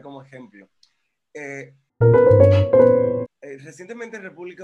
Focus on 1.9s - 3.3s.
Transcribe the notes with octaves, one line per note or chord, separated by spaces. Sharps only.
A#2 A#4
B4
G#2 C5
G2 C#5
C5
B4